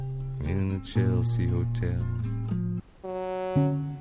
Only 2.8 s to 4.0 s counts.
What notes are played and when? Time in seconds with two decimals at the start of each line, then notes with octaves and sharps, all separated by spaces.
3.05 F#3
3.56 D3 C#4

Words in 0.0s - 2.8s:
in the Chelsea Hotel.